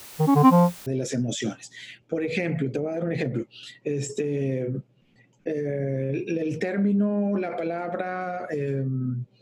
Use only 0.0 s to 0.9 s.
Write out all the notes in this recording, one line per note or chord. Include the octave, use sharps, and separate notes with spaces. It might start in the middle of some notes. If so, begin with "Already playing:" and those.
D#3
C#4
D3
C4
F3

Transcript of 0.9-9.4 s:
De las emociones. Por ejemplo, te voy a dar un ejemplo. Este, eh, el término, la palabra eh,